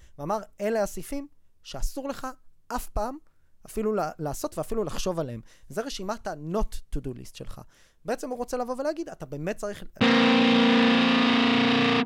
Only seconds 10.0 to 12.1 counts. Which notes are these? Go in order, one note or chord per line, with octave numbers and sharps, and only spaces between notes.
A#3 C4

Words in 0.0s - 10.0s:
ואמר, אלה הסעיפים שאסור לך אף פעם אפילו לעשות ואפילו לחשוב עליהם. זה רשימת ה-not to do list שלך. בעצם הוא רוצה לבוא ולהגיד, אתה באמת צריך,